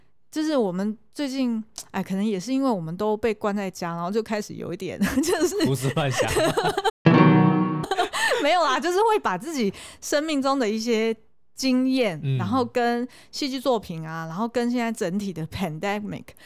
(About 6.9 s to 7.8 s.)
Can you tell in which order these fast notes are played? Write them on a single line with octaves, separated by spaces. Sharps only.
E3 B2 D#3 F#3